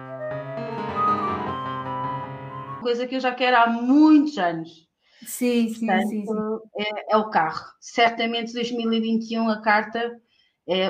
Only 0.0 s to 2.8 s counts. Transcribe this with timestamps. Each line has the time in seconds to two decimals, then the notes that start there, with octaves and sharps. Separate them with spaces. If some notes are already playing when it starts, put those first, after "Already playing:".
Already playing: C3
0.08 E5
0.18 D#5
0.31 C#3
0.44 E5
0.57 A#3
0.67 A3 A#5
0.78 G#3
0.88 G2 G3
0.95 D#6
1.08 G#2 G#3
1.17 D#6
1.21 D6
1.27 F#2 F#3
1.38 B5
1.46 C3 C6
1.66 C3
1.84 C3 B5
2.04 C#3
2.23 C#3
2.49 C6
2.66 C#6